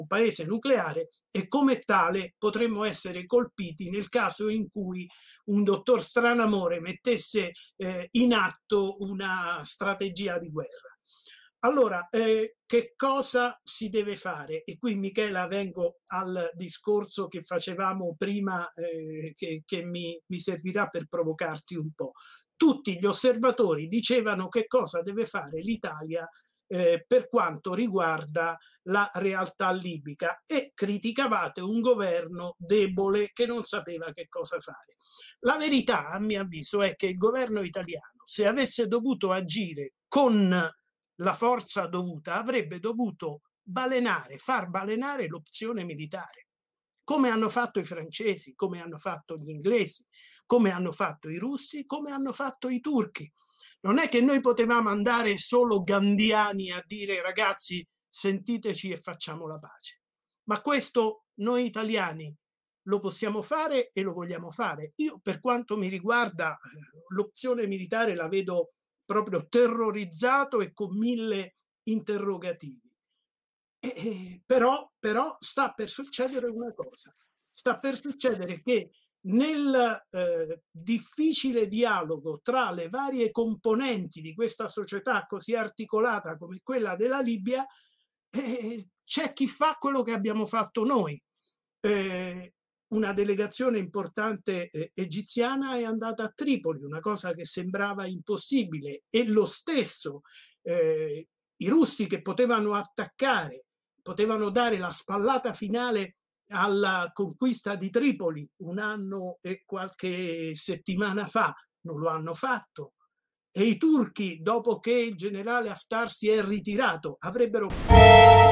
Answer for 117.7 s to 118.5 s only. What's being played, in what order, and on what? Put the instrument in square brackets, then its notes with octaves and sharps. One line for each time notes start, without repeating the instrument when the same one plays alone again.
[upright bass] G2 [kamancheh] A4 F5 [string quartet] A#4 E5